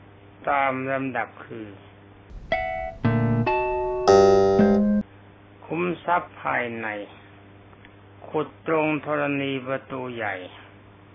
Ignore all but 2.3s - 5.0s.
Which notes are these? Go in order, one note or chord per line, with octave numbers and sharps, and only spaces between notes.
E5 F#5
A#2 D3 A3
F#4 D#5 A5
G2
G#3 C5